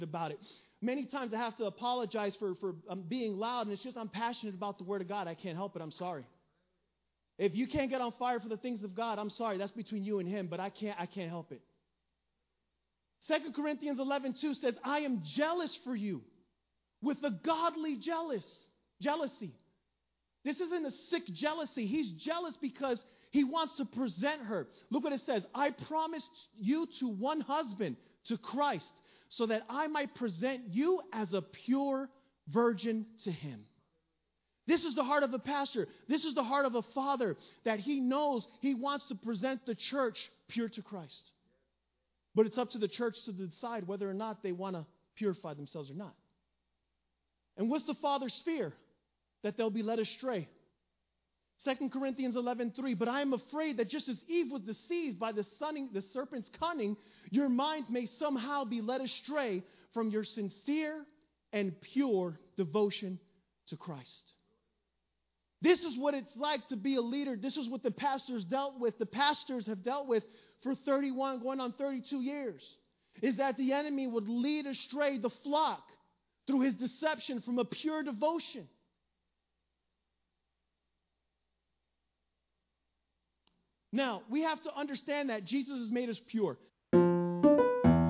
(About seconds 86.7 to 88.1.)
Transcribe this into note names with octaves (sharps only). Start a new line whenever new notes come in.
F3
D4
B4
E2